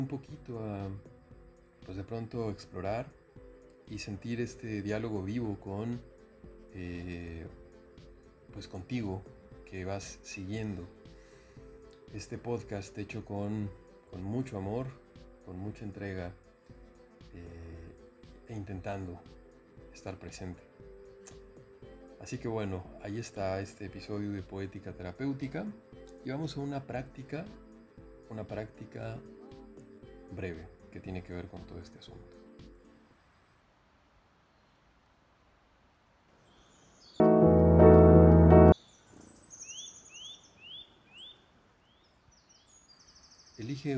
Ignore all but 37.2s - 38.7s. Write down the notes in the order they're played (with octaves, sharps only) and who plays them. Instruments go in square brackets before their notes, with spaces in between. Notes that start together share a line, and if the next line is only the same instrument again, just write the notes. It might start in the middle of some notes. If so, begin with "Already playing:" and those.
Already playing: [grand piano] E3 A3 D#4 F#4 A4
[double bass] E2 [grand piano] E3
[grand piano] A3 D#4 F#4 A4
E3
A3 D#4 F#4 A4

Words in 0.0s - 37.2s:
un poquito a, pues de pronto explorar y sentir este diálogo vivo con, eh, pues contigo, que vas siguiendo. Este podcast hecho con con mucho amor, con mucha entrega eh, e intentando estar presente. Así que bueno, ahí está este episodio de Poética Terapéutica y vamos a una práctica, una práctica breve que tiene que ver con todo este asunto.